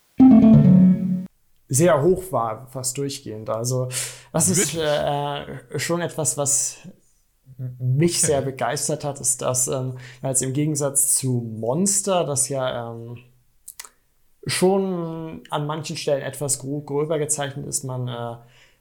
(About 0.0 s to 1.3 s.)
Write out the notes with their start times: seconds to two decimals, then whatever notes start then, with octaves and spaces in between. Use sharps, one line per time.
0.20 C4
0.31 A3
0.42 A3
0.53 D3
0.64 F#3